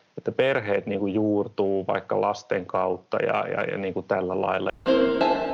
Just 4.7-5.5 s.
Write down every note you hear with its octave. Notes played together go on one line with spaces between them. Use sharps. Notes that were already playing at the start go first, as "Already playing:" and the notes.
A#3 C4 E4 A#4 C5
C5 E5 G#5 A5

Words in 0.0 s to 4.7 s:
että perheet niin kuin juurtuu vaikka lasten kautta ja, ja, ja niin kuin tällä lailla